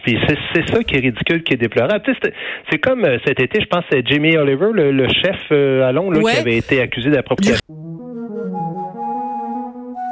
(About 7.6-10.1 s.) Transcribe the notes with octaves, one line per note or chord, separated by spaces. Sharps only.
D#3
E3
B3
A#3 A#4
G#3 A#4
F#3
G#5
E3
F#3 G#5
A#3 G#5
B3
A#3
B3
B3
F#5